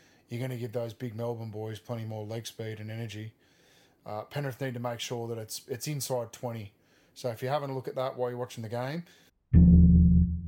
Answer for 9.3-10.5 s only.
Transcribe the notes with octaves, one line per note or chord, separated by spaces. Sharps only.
E1 D#2 F3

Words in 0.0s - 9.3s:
you're going to give those big Melbourne boys plenty more leg speed and energy. Uh, Penrith need to make sure that it's it's inside 20. So if you're having a look at that while you're watching the game,